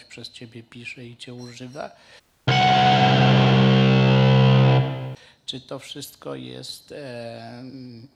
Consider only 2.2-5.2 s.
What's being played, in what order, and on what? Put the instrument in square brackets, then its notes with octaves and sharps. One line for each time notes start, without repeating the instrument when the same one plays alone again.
[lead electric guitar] C2 F#5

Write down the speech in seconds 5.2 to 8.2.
czy to wszystko jest e,